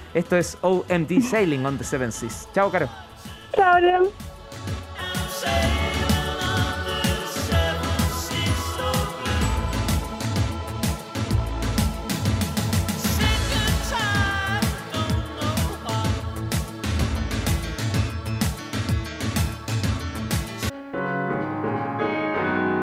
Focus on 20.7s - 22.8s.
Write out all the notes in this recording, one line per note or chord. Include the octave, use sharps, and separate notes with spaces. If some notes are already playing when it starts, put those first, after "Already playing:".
Already playing: C#4
C#3 F#3 C#4 F4 B4
G#2 D#3 G#3
A#2 G#3 C#4
G#3 D#4 G#4 C#5
F#2 D#3 G#3 B3 F#4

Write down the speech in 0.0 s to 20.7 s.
Esto es OMD Sailing on the Seven Seas. Chao, Caro. Chao, En